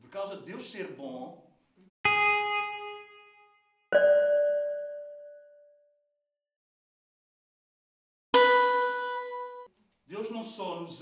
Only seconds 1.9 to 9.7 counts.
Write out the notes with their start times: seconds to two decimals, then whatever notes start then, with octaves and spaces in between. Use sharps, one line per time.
2.05 G#4
3.92 C5 D5
8.34 B4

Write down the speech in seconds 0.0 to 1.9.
por causa de Deus ser bom,